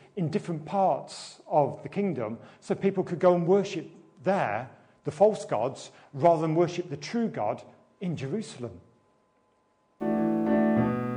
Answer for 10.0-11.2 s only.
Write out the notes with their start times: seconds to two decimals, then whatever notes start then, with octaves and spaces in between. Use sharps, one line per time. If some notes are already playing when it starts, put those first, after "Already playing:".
Already playing: E3 A3 D4 F#4
10.15 E3
10.46 A3 D4 F#4
10.76 B2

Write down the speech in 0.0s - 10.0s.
in different parts of the kingdom so people could go and worship there the false gods rather than worship the true God in Jerusalem.